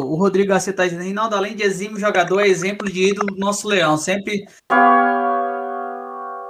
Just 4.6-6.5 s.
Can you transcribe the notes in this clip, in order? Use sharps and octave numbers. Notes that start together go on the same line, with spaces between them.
B3 G4 C#5 F5